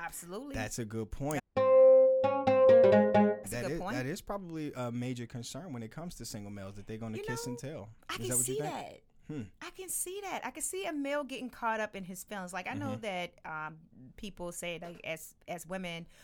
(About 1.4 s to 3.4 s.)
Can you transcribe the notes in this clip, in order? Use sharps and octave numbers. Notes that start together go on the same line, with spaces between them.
C4
C#4
C4
A#3
G3
G#3
G#3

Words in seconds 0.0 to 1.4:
Absolutely. That's a good point.